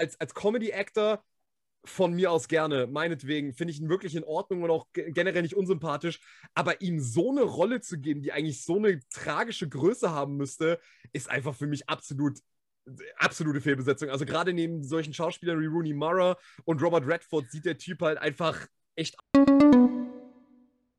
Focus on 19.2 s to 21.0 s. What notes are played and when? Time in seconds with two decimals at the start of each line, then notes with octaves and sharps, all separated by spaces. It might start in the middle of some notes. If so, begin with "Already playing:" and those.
19.35 C#4
19.48 C#4
19.60 D4
19.73 B3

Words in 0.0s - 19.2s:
als, als Comedy-Actor von mir aus gerne, meinetwegen, finde ich ihn wirklich in Ordnung und auch generell nicht unsympathisch. Aber ihm so eine Rolle zu geben, die eigentlich so eine tragische Größe haben müsste, ist einfach für mich absolut absolute Fehlbesetzung. Also gerade neben solchen Schauspielern wie Rooney Mara und Robert Redford sieht der Typ halt einfach echt